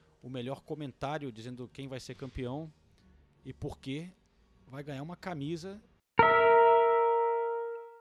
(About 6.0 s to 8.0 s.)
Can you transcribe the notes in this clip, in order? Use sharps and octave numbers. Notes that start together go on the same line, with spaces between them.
A#4 E5